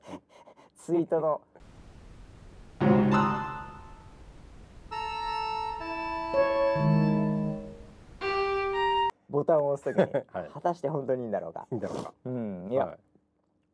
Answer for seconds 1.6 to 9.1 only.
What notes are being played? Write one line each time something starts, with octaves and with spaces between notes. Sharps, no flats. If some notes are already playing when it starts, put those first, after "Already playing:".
C#2 G#2 C3 F#3
A5 A#5 C6 D#6 E6 F#6
A4 A#5 E6
E4 A5
C#5
D#3 G#3
G4
A#5